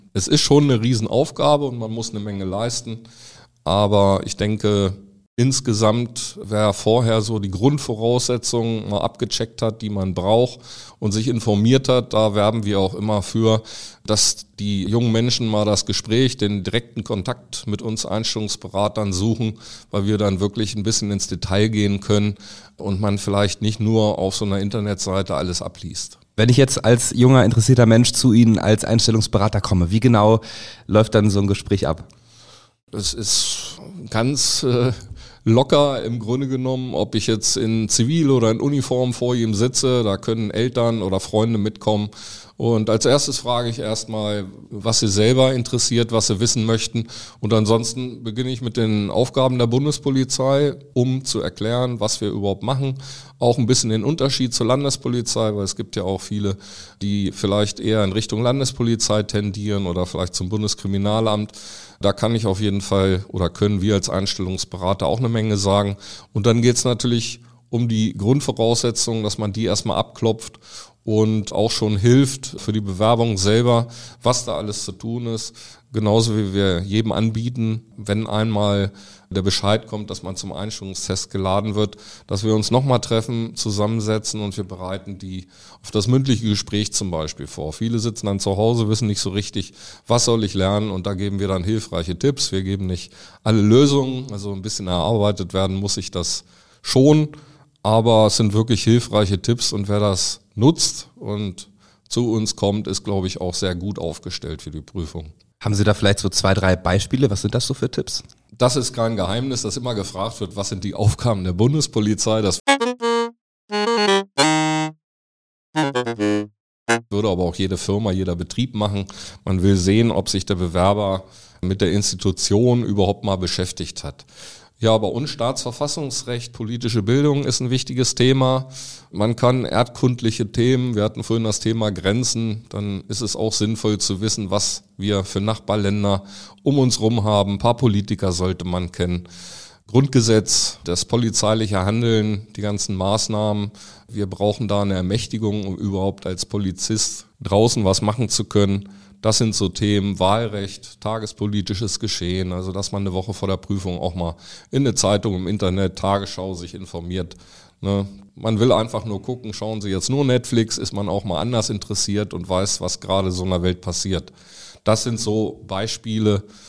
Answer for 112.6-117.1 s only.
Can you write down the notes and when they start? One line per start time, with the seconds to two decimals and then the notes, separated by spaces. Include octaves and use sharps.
112.68 C#4
112.81 A#3
112.85 B3
113.02 A#3
113.72 G#3
113.86 A#3
113.97 G#3
114.07 G3
114.38 C#3
114.43 D#3
115.76 D#3
115.83 C#3
115.95 B2
116.06 A#2
116.18 G#2
116.89 A#2